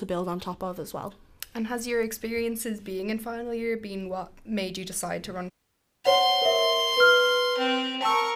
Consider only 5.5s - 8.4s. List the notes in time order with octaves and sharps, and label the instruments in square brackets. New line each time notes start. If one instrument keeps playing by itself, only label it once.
[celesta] C5 C#5 F#5 [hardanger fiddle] C6
[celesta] A#4 E5
B4 F6
[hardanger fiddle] C4
[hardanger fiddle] A#4 C#6 [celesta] A5 E6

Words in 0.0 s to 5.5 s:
to build on top of as well. And has your experiences being in final year been what made you decide to run